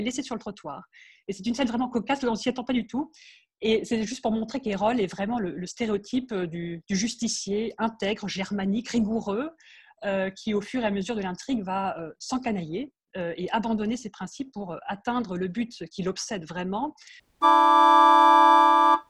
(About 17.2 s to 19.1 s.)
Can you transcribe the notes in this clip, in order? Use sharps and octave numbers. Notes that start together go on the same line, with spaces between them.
D4 E4 D6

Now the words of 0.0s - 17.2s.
laisser sur le trottoir. Et c'est une scène vraiment cocasse, on s'y attend pas du tout. Et c'est juste pour montrer qu'Erol est vraiment le, stéréotype euh, du, justicier intègre, germanique, rigoureux, euh, qui au fur et à mesure de l'intrigue va euh, s'encanailler et abandonner ses principes pour atteindre le but qui l'obsède vraiment,